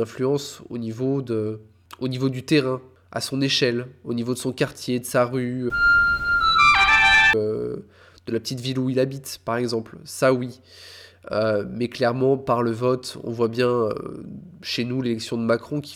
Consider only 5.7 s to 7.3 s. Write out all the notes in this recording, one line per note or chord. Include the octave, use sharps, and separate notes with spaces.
F6
E6
D6
G5
A5
G5
A5